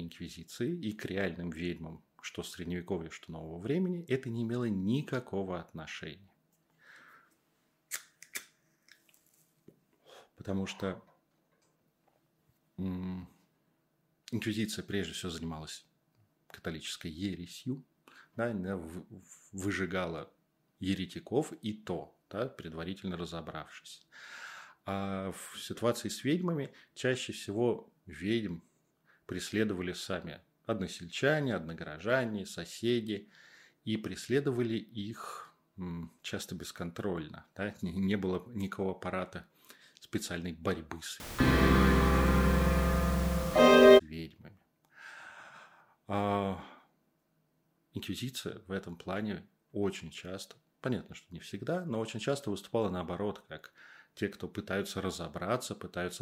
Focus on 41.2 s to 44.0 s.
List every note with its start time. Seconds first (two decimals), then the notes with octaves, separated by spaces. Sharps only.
41.40 D#1 C2 E3 F3
43.56 B3 G4 A4 C5 D5 D#5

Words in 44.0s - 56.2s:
ведьмами. Инквизиция в этом плане очень часто, понятно, что не всегда, но очень часто выступала наоборот, как те, кто пытаются разобраться, пытаются